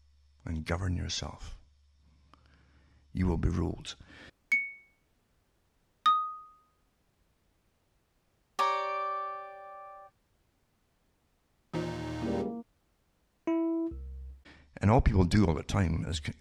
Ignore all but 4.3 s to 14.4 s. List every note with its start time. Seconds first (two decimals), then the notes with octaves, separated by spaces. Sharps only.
4.52 C#7
6.06 D#6
8.59 G4 C#5 D5 A#5
11.74 D#2 A#2 E3 D#4 F4 C5
12.22 C#2 G3 A#3 E4
13.47 E4
13.91 C2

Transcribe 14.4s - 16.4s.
And all people do all the time is